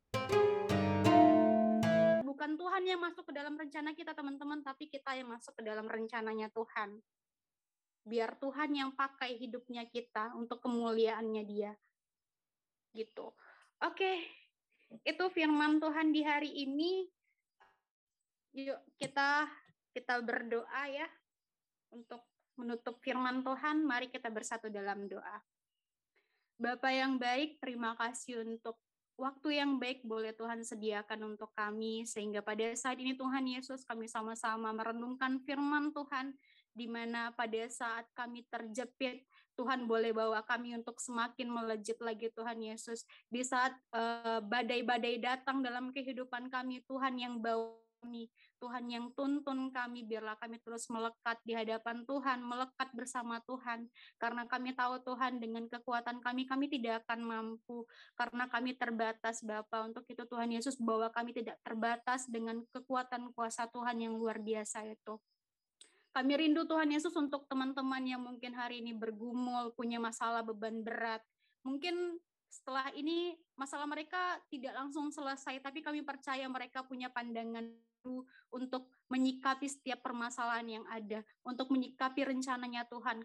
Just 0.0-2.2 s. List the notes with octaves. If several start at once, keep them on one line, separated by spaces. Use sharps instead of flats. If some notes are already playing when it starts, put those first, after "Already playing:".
C4
G3 G#4
G2 D3 D#4
A3 D#4 F4
E3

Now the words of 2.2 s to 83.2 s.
Bukan Tuhan yang masuk ke dalam rencana kita, teman-teman, tapi kita yang masuk ke dalam rencananya Tuhan. Biar Tuhan yang pakai hidupnya kita untuk kemuliaannya dia. Gitu. Oke, itu firman Tuhan di hari ini. Yuk kita kita berdoa ya untuk menutup firman Tuhan. Mari kita bersatu dalam doa. Bapak yang baik, terima kasih untuk waktu yang baik boleh Tuhan sediakan untuk kami sehingga pada saat ini Tuhan Yesus kami sama-sama merenungkan firman Tuhan di mana pada saat kami terjepit Tuhan boleh bawa kami untuk semakin melejit lagi Tuhan Yesus di saat eh, badai-badai uh, datang dalam kehidupan kami Tuhan yang bawa kami, Tuhan yang tuntun kami, biarlah kami terus melekat di hadapan Tuhan, melekat bersama Tuhan, karena kami tahu Tuhan dengan kekuatan kami, kami tidak akan mampu, karena kami terbatas Bapa. Untuk itu Tuhan Yesus bahwa kami tidak terbatas dengan kekuatan kuasa Tuhan yang luar biasa itu. Kami rindu Tuhan Yesus untuk teman-teman yang mungkin hari ini bergumul, punya masalah beban berat. Mungkin setelah ini masalah mereka tidak langsung selesai, tapi kami percaya mereka punya pandangan untuk menyikapi setiap permasalahan yang ada, untuk menyikapi rencananya Tuhan.